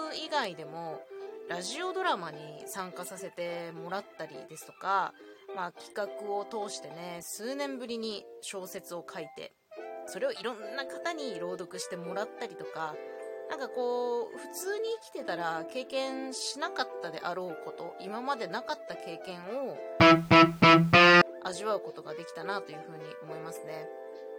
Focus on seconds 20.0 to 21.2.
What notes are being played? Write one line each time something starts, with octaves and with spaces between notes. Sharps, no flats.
E3
E3
E3
F3